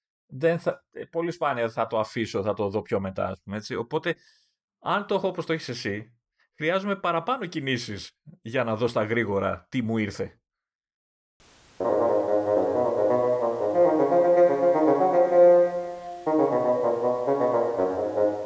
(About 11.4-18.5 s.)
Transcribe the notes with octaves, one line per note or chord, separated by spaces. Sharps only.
F#2
A#2
G#2
A#2
G#2
G#2
G#2
F#2
G#2
B2
A#2
G#2
B2
B2
A#2
G#2
F3
D#3
C#3
F3
F3
F3
C#3
F3
D#3
C#3
F#3
F3
F3
D#3
C#3
B2
B2
A#2
B2
C#3
B2
A#2
F#2
G#2
G#2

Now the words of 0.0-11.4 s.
Δεν θα, ε, πολύ σπάνια θα το αφήσω, θα το δω πιο μετά, ας πούμε. Έτσι. Οπότε, αν το έχω όπως το έχεις εσύ, χρειάζομαι παραπάνω κινήσεις για να δω στα γρήγορα τι μου ήρθε.